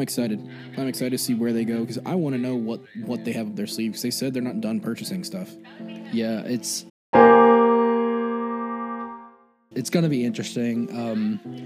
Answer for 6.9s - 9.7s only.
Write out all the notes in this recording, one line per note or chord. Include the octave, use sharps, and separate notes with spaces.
A#3 G4 C5 G#5 A#5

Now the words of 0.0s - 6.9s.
excited. I'm excited to see where they go because I want to know what what they have up their sleeve. Because they said they're not done purchasing stuff. Yeah, it's